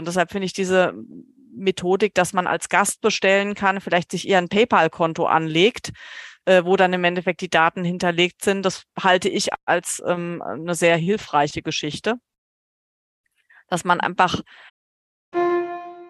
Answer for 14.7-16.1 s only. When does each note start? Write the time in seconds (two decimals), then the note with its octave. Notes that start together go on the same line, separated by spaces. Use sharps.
15.34 F4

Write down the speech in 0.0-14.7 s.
Und deshalb finde ich diese Methodik, dass man als Gast bestellen kann, vielleicht sich eher ein PayPal-Konto anlegt, äh, wo dann im Endeffekt die Daten hinterlegt sind. Das halte ich als ähm, eine sehr hilfreiche Geschichte. Dass man einfach,